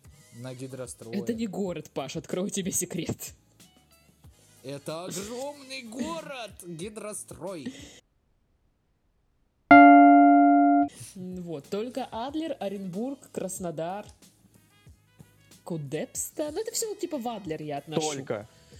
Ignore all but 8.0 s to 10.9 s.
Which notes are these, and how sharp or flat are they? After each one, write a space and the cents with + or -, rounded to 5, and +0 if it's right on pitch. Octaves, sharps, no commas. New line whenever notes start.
D4 -35 F5 +0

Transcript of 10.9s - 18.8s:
Вот, только Адлер, Оренбург, Краснодар, Кудепста. Ну, это все типа в Адлер я отношу. Только.